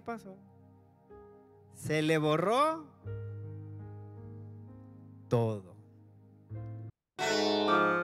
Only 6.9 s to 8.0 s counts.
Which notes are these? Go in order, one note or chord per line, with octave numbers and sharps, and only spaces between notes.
G#2 A3 F#4 C6
F3 D6